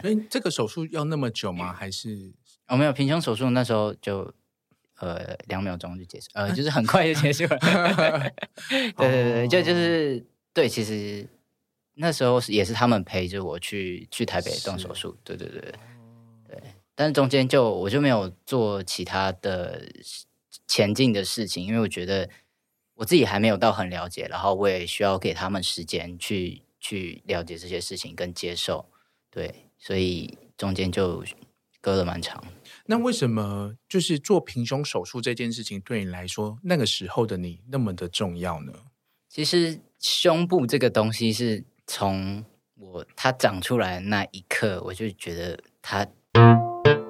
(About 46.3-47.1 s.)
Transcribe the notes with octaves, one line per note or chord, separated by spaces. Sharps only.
A#2
D3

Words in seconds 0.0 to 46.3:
所以这个手术要那么久吗？还是哦，没有平胸手术那时候就呃两秒钟就结束，呃就是很快就结束了。对对对，就就是对，其实那时候是也是他们陪着我去去台北动手术。是对对对对，但是中间就我就没有做其他的。前进的事情，因为我觉得我自己还没有到很了解，然后我也需要给他们时间去去了解这些事情跟接受，对，所以中间就隔了蛮长。那为什么就是做平胸手术这件事情对你来说，那个时候的你那么的重要呢？其实胸部这个东西是从我它长出来的那一刻，我就觉得它